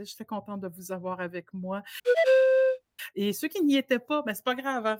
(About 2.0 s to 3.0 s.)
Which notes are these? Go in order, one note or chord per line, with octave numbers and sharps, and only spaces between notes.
B4
E5
C5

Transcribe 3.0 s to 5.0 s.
Et ceux qui n'y étaient pas, ben c'est pas grave. Hein.